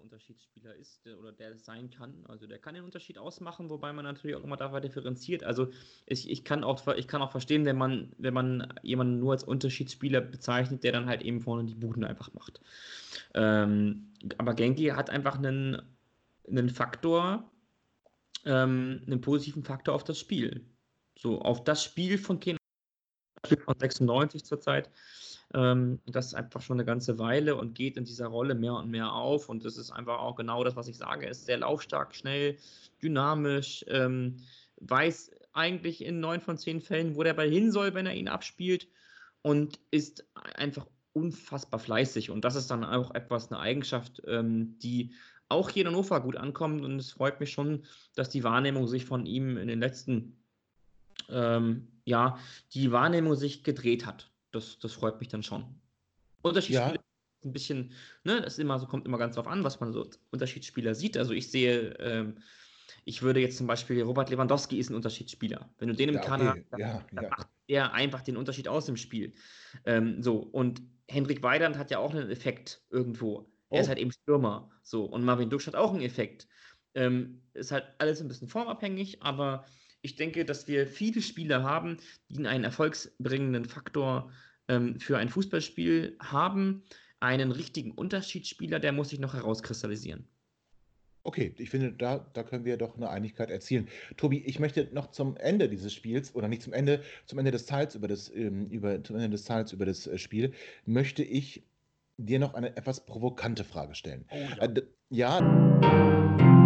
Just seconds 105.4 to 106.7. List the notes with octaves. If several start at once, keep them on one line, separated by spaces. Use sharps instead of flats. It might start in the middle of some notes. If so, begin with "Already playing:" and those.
Already playing: E2 C#3 E3 G3
G2 D#3 G3 A#4
C2 C3 F3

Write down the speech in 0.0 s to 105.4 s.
Unterschiedsspieler ist der, oder der sein kann. Also der kann den Unterschied ausmachen, wobei man natürlich auch immer dabei differenziert. Also ich, ich, kann, auch, ich kann auch verstehen, wenn man, wenn man jemanden nur als Unterschiedsspieler bezeichnet, der dann halt eben vorne die Buden einfach macht. Ähm, aber Genki hat einfach einen, einen Faktor, ähm, einen positiven Faktor auf das Spiel. So, auf das Spiel von Ken von 96 zurzeit. Ähm, das ist einfach schon eine ganze Weile und geht in dieser Rolle mehr und mehr auf. Und das ist einfach auch genau das, was ich sage. Ist sehr laufstark, schnell, dynamisch, ähm, weiß eigentlich in neun von zehn Fällen, wo der Ball hin soll, wenn er ihn abspielt und ist einfach unfassbar fleißig und das ist dann auch etwas, eine Eigenschaft, ähm, die auch hier in Hannover gut ankommt und es freut mich schon, dass die Wahrnehmung sich von ihm in den letzten, ähm, ja, die Wahrnehmung sich gedreht hat. Das, das freut mich dann schon. Unterschiedsspiele ja ein bisschen, ne, das ist immer so, kommt immer ganz drauf an, was man so Unterschiedsspieler sieht. Also ich sehe, ähm, ich würde jetzt zum Beispiel, Robert Lewandowski ist ein Unterschiedsspieler. Wenn du den im ja, Kader okay. hast, dann, ja, dann ja. macht er einfach den Unterschied aus im Spiel. Ähm, so, und Hendrik Weidand hat ja auch einen Effekt irgendwo. Er ist oh. halt eben Stürmer. So, und Marvin Duksch hat auch einen Effekt. Ähm, ist halt alles ein bisschen formabhängig, aber ich denke, dass wir viele Spieler haben, die einen erfolgsbringenden Faktor ähm, für ein Fußballspiel haben einen richtigen Unterschiedsspieler, der muss sich noch herauskristallisieren. Okay, ich finde, da, da können wir doch eine Einigkeit erzielen. Tobi, ich möchte noch zum Ende dieses Spiels, oder nicht zum Ende, zum Ende des Teils über das, ähm, über, zum Ende des Teils über das äh, Spiel, möchte ich dir noch eine etwas provokante Frage stellen. Oh, ja. Äh, ja,